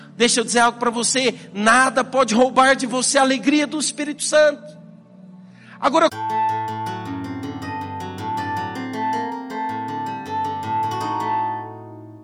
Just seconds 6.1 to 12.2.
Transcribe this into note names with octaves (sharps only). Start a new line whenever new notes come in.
A2 G5
A3
A2
A2
F#3 F#5
F#2
C4
D3
G2 D#5
G2
F#3
A2
G2 D5
F#3
C4
A3
A#3
A#3
A3 C5
A2
D3
G3
G2 A4
D3
A2
A2
F#4
A2 D#4
A3